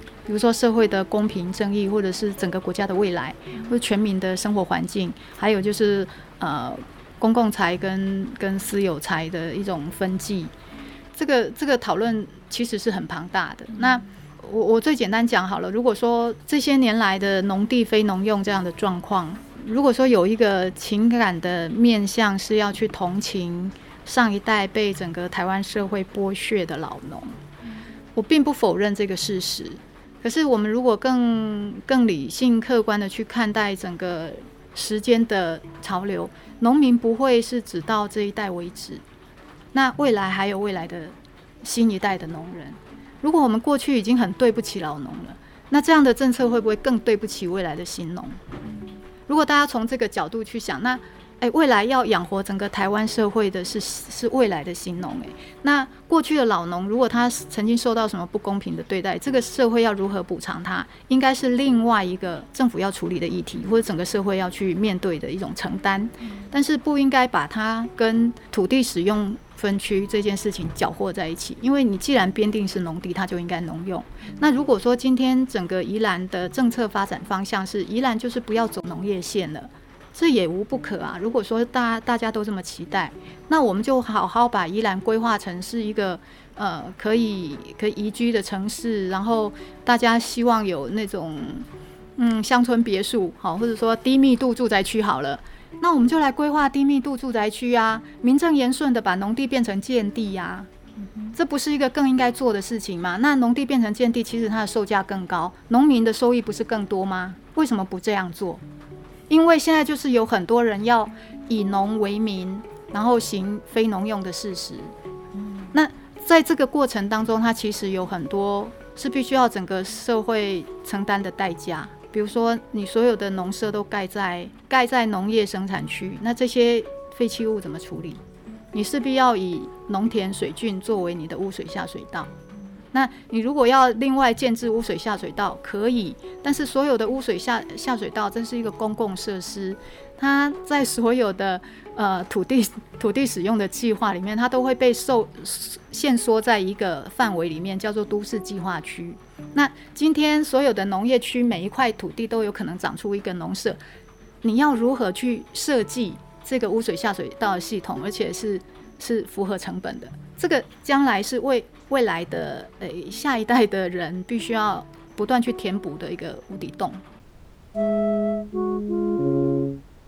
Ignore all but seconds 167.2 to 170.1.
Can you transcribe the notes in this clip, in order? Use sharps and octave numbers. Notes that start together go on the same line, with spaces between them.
G#3 E5
G#3 F#4
F4
C#3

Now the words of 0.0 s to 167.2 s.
比如说社会的公平正义，或者是整个国家的未来，或者全民的生活环境，还有就是呃公共财跟跟私有财的一种分际，这个这个讨论其实是很庞大的。那我我最简单讲好了，如果说这些年来的农地非农用这样的状况，如果说有一个情感的面向是要去同情上一代被整个台湾社会剥削的老农，我并不否认这个事实。可是，我们如果更更理性、客观的去看待整个时间的潮流，农民不会是只到这一代为止。那未来还有未来的新一代的农人。如果我们过去已经很对不起老农了，那这样的政策会不会更对不起未来的新农？如果大家从这个角度去想，那。诶，未来要养活整个台湾社会的是是未来的新农。诶，那过去的老农，如果他曾经受到什么不公平的对待，这个社会要如何补偿他，应该是另外一个政府要处理的议题，或者整个社会要去面对的一种承担。但是不应该把它跟土地使用分区这件事情搅和在一起，因为你既然编定是农地，它就应该农用。那如果说今天整个宜兰的政策发展方向是宜兰就是不要走农业线了。这也无不可啊！如果说大大家都这么期待，那我们就好好把宜兰规划成是一个呃可以可以宜居的城市，然后大家希望有那种嗯乡村别墅好，或者说低密度住宅区好了，那我们就来规划低密度住宅区啊，名正言顺的把农地变成建地呀，这不是一个更应该做的事情吗？那农地变成建地，其实它的售价更高，农民的收益不是更多吗？为什么不这样做？因为现在就是有很多人要以农为名，然后行非农用的事实。那在这个过程当中，它其实有很多是必须要整个社会承担的代价。比如说，你所有的农舍都盖在盖在农业生产区，那这些废弃物怎么处理？你势必要以农田水圳作为你的污水下水道。那你如果要另外建置污水下水道，可以，但是所有的污水下下水道，这是一个公共设施，它在所有的呃土地土地使用的计划里面，它都会被受限缩在一个范围里面，叫做都市计划区。那今天所有的农业区，每一块土地都有可能长出一个农舍，你要如何去设计这个污水下水道系统，而且是是符合成本的？这个将来是为未来的呃下一代的人必须要不断去填补的一个无底洞，